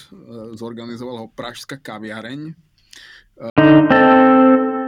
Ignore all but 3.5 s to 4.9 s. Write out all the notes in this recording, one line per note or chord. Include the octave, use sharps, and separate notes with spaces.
D3 D#4
C4 A4